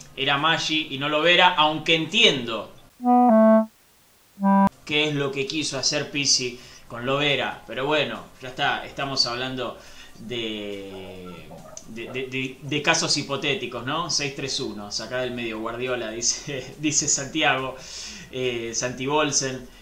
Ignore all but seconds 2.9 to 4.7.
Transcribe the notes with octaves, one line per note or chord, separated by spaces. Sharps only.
B3
A3
G3